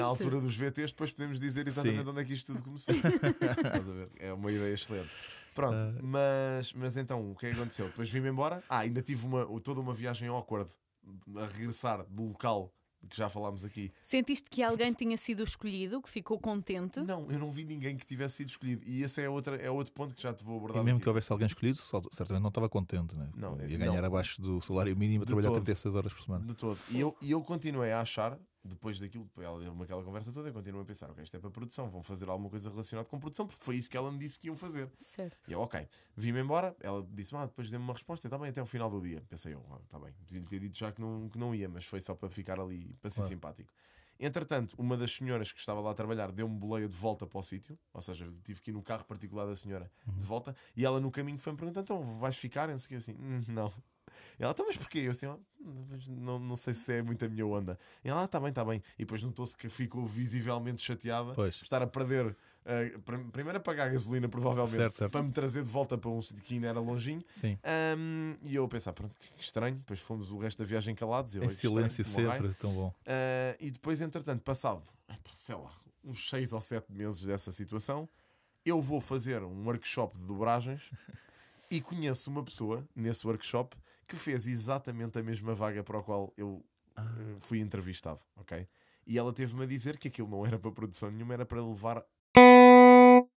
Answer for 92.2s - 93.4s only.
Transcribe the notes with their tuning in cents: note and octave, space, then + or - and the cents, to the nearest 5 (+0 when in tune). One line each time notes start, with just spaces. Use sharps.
B3 +10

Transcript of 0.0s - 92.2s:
na altura dos VTs, depois podemos dizer exatamente Sim. onde é que isto tudo começou. Estás a ver? É uma ideia excelente. Pronto, Ah. mas, mas então, o que é que aconteceu? Depois vim-me embora. Ah, ainda tive uma, toda uma viagem awkward a regressar do local que já falámos aqui. Sentiste que alguém tinha sido escolhido, que ficou contente? Não, eu não vi ninguém que tivesse sido escolhido. E esse é, outra, é outro ponto que já te vou abordar. E mesmo aqui. que houvesse alguém escolhido, só- certamente não estava contente, né? Não, Ia ganhar não. abaixo do salário mínimo a trabalhar todo. 36 horas por semana. De todo. E eu, e eu continuei a achar, depois daquilo, depois ela deu-me aquela conversa toda, eu continuei a pensar, ok, isto é para produção, vão fazer alguma coisa relacionada com produção, porque foi isso que ela me disse que iam fazer. Certo. E eu, ok, vim-me embora, ela disse, ah, depois dê-me uma resposta, está bem, até o final do dia. Pensei eu, ah, está bem, podia ter dito já que não, que não ia, mas foi só para ficar ali, para ser Claro. simpático. Entretanto, uma das senhoras que estava lá a trabalhar deu-me boleia de volta para o sítio, ou seja, tive que ir no carro particular da senhora de volta, e ela no caminho foi-me perguntar: então vais ficar? E. Eu assim, "Hum, não. E ela, então, mas porquê? Eu assim, "Ah, mas não, não sei se é muito a minha onda. E ela, ah, tá bem, tá bem. E depois notou-se que ficou visivelmente chateada Pois. por estar a perder. eh, prim- primeiro a pagar a gasolina, provavelmente, Certo, certo. para me trazer de volta para um sítio que ainda era longinho. Sim. Ahm, e eu a pensar, pronto, que que estranho. Depois fomos o resto da viagem calados. Eu, Em "Ai, que estranho, silêncio raio." sempre, tão bom. Ah, e depois, entretanto, passado, sei lá, uns 6 ou 7 meses dessa situação, eu vou fazer um workshop de dobragens e conheço uma pessoa nesse workshop que fez exatamente a mesma vaga para a qual eu eh, fui entrevistado, ok? E ela teve-me a dizer que aquilo não era para produção nenhuma, era para levar